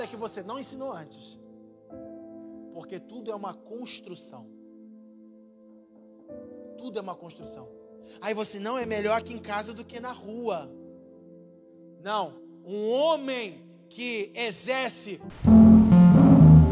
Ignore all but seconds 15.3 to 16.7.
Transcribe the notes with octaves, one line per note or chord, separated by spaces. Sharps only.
E1 A3
F3
E3 G#3 C4 C#4
D#2 D#3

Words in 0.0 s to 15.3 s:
é que você não ensinou antes. Porque tudo é uma construção. Tudo é uma construção. Aí você não é melhor aqui em casa do que na rua. Não. Um homem que exerce